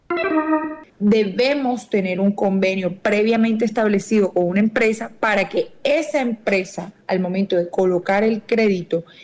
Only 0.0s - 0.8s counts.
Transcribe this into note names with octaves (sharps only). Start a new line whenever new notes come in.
F4
E5
G4
D#4